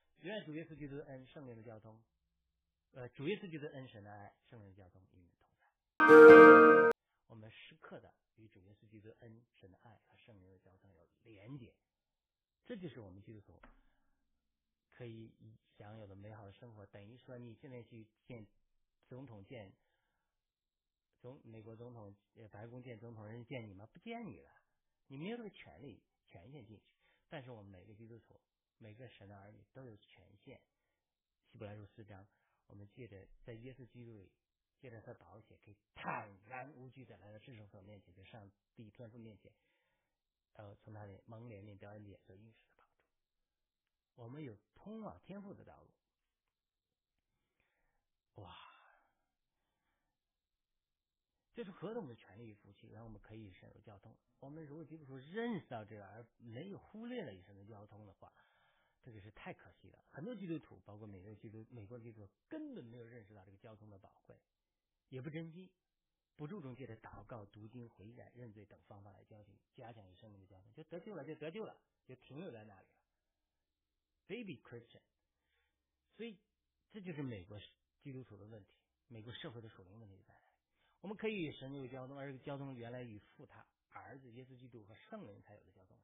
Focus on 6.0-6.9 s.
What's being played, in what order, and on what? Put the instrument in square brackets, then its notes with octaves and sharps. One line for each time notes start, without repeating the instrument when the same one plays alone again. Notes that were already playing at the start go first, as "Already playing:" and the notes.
Already playing: [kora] A#3 D#4 C5
[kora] D#3 [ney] A#4
[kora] A#3 D#4 C5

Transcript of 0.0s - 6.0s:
愿主耶稣基督恩圣灵的交通。呃，主耶稣基督恩神的爱，圣灵交通与你同在。